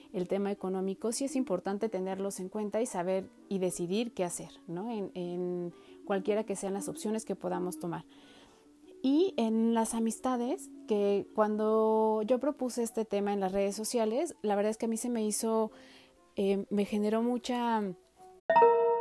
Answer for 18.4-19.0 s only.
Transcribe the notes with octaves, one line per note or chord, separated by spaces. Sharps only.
E5
A#5
A#4